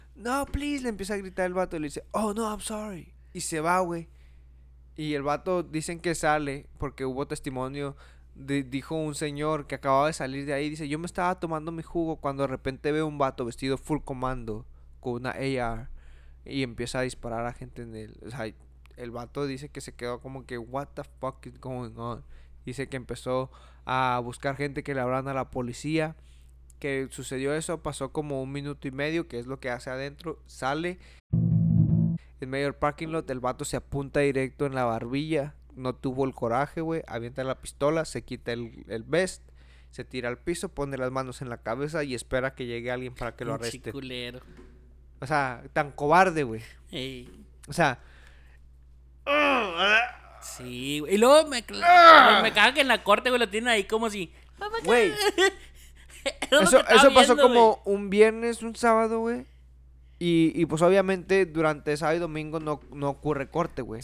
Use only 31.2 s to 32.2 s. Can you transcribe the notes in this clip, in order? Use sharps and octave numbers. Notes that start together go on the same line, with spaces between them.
A#2 E3
A2 E3
A2
D#3
A2 E3